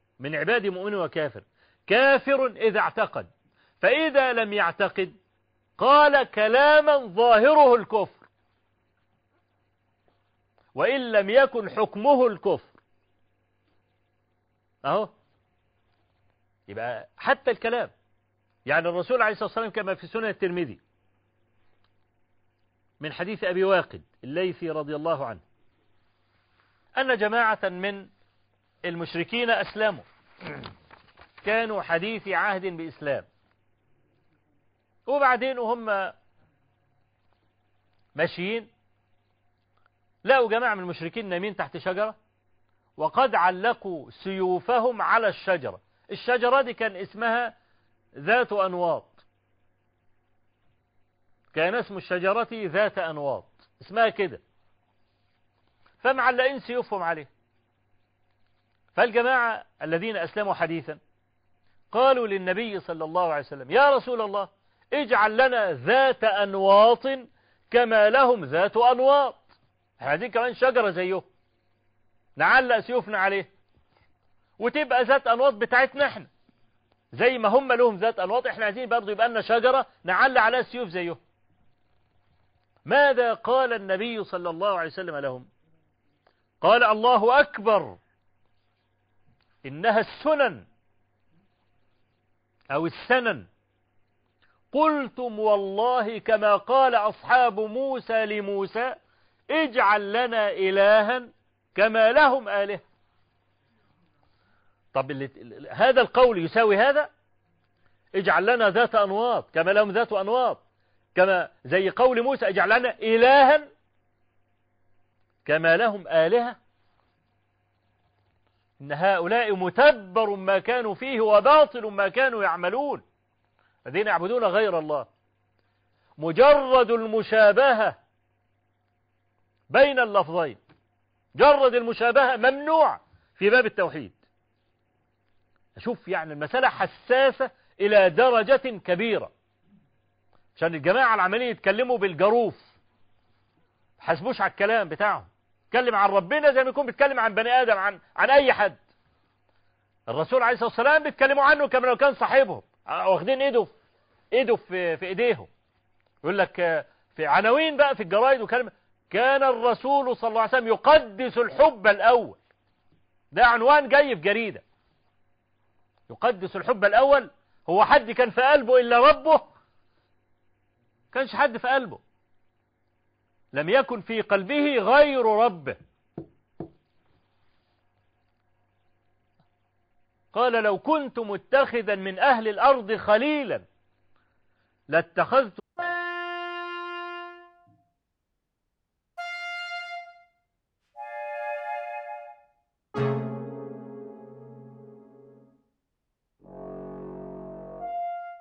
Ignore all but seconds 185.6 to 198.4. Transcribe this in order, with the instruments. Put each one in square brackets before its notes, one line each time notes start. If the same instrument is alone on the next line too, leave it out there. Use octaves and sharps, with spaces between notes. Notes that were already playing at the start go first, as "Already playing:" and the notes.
[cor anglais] F4 [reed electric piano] F5 A6
[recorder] F5
[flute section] D5 F5 G#5
[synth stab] C3 A3 A#3 C#4 G#4
[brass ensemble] F#1
F5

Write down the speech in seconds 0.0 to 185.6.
من عبادي مؤمن وكافر. كافر إذا اعتقد. فإذا لم يعتقد قال كلاما ظاهره الكفر. وإن لم يكن حكمه الكفر. أهو. يبقى حتى الكلام. يعني الرسول عليه الصلاة والسلام كما في سنة الترمذي. من حديث أبي واقد الليثي رضي الله عنه. أن جماعة من المشركين أسلموا. كانوا حديث عهد بإسلام. وبعدين وهم ماشيين. لقوا جماعة من المشركين نايمين تحت شجرة وقد علقوا سيوفهم على الشجرة. الشجرة دي كان اسمها ذات أنواط. كان اسم الشجرة ذات أنواط. اسمها كده. فمعلقين سيوفهم عليه. فالجماعة الذين أسلموا حديثا قالوا للنبي صلى الله عليه وسلم يا رسول الله اجعل لنا ذات أنواط كما لهم ذات أنواط. هذه كمان شجرة زيه. نعلق سيوفنا عليه. وتبقى ذات أنواط بتاعتنا إحنا. زي ما هم لهم ذات أنواط إحنا عايزين برضه يبقى لنا شجرة نعلق عليها سيوف زيه. ماذا قال النبي صلى الله عليه وسلم لهم؟ قال الله أكبر. إنها السنن أو السنن. قلتم والله كما قال أصحاب موسى لموسى اجعل لنا إلها كما لهم آله. طب هذا القول يساوي هذا؟ اجعل لنا ذات أنواط كما لهم ذات أنواط كما زي قول موسى اجعل لنا إلها كما لهم آلهة. إن هؤلاء متبر ما كانوا فيه وباطل ما كانوا يعملون. الذين يعبدون غير الله. مجرد المشابهة بين اللفظين. جرد المشابهة ممنوع في باب التوحيد. أشوف يعني المسألة حساسة إلى درجة كبيرة. عشان الجماعة العملية يتكلموا بالجروف حسبوش على الكلام بتاعهم. يتكلم عن ربنا زي ما يكون بيتكلم عن بني آدم عن عن أي حد. الرسول عليه الصلاة والسلام بيتكلموا عنه كما لو كان صاحبهم. واخدين ايده ايده في في ايديهم. يقول لك في عناوين بقى في الجرايد وكلمة كان الرسول صلى الله عليه وسلم يقدس الحب الأول. ده عنوان جاي في جريدة. يقدس الحب الأول. هو حد كان في قلبه إلا ربه؟ كانش حد في قلبه. لم يكن في قلبه غير ربه. قال لو كنت متخذا من أهل الأرض خليلا لاتخذت